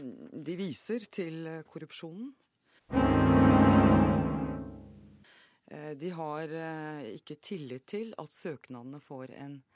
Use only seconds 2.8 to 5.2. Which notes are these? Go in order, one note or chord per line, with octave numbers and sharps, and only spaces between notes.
C#2 G2 D#3 A3 C4 C#4